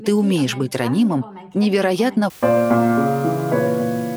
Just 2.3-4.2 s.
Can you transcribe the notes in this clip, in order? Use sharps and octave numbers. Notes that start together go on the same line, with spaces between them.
A#2 C5 D5
A#2
C#3
E3
A#2 B4 C#5
A#2